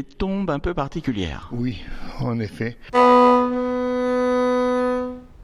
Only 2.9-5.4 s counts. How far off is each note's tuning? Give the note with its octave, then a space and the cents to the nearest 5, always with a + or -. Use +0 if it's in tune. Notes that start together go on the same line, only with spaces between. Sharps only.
B3 +5
B3 +20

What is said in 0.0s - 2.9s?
tombes un peu particulières? Oui, en effet.